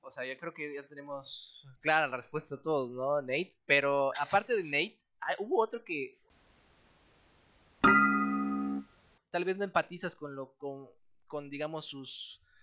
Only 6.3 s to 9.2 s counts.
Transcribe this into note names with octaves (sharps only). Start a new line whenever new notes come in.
G#3 C#4 D#6 F6 B6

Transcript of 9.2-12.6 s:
tal vez no empatizas con lo con, con digamos sus